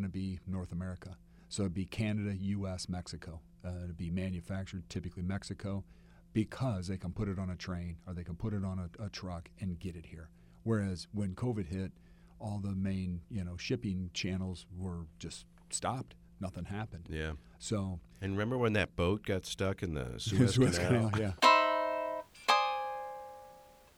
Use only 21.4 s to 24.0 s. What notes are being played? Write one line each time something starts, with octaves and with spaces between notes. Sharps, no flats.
D#4 C5 E5 B5
C5 D5 G#5 D#6